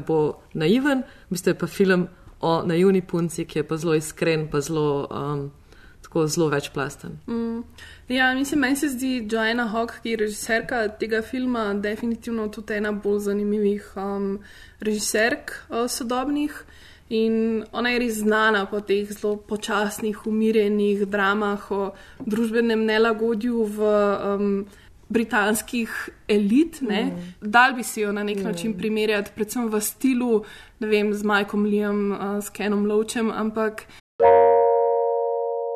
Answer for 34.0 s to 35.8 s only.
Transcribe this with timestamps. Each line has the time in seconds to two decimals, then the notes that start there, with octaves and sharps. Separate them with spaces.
34.20 A#4 C#5 F5 A#5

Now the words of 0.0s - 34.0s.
bo naiven, v bistvu je pa film o naivni punci, ki je pa zelo iskren, pa zelo, um, tako zelo večplasten. Mm. Ja, mislim, meni se zdi Joanna Hawk, ki je režiserka tega filma, definitivno tudi ena bolj zanimivih um, režiserk uh, sodobnih. In ona je res znana po teh zelo počasnih, umirjenih dramah o družbenem nelagodju v um, britanskih elit. Mm. Dal bi si jo na nek mm. način primerjati, predvsem v stilu, ne vem, z Michaelom Liam, uh, s Kenom Ločem, ampak